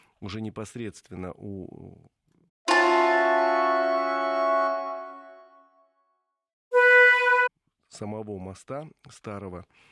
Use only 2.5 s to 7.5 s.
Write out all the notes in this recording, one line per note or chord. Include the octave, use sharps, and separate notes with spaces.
C#4 F4 F#4 E5 A5 C#6
B4